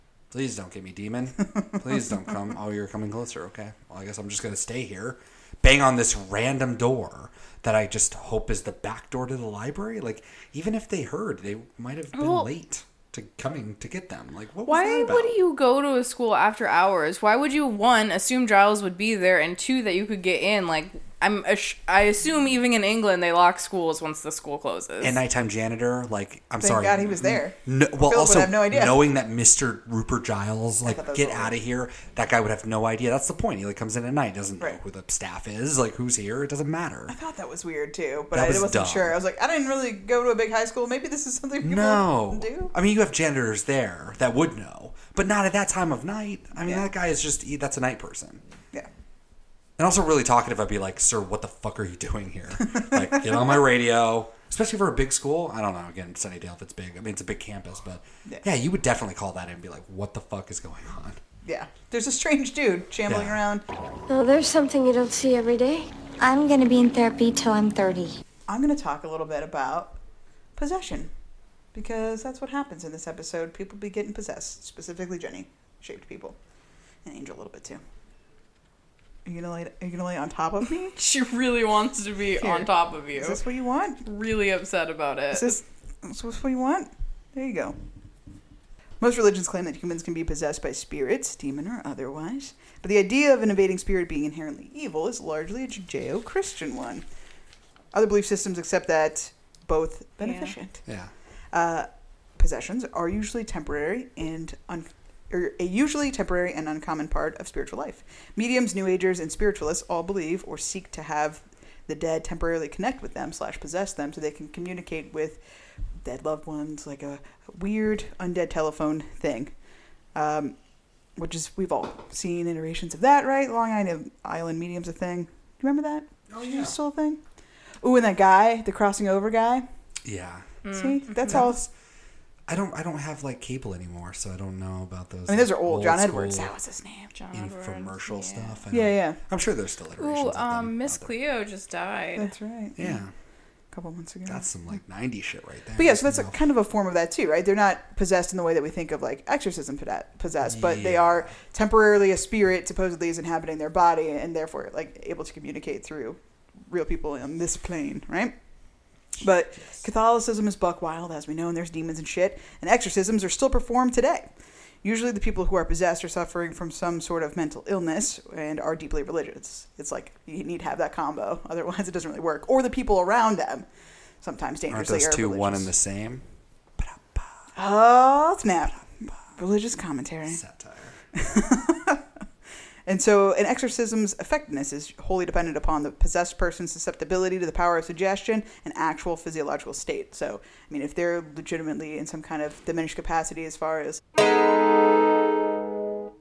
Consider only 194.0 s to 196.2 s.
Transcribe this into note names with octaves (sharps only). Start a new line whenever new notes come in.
G#3 B3 D#4 A4